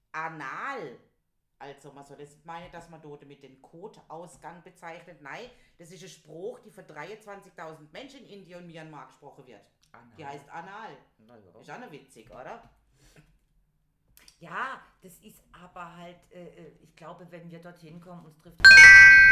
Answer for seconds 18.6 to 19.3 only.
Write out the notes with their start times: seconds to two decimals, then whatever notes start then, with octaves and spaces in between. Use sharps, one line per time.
18.65 G6
18.71 D#7
18.77 C#7
18.83 B6